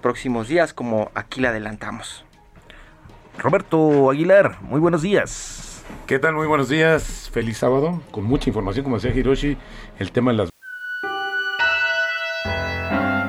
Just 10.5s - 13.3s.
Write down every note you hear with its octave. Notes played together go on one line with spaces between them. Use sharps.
F#6
G4
E5 A#5 E6
F1 B4
G2 C4 C#4 F5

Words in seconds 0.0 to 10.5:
próximos días, como aquí le adelantamos. Roberto Aguilar, muy buenos días. ¿Qué tal? Muy buenos días. Feliz sábado. Con mucha información, como decía Hiroshi, el tema de las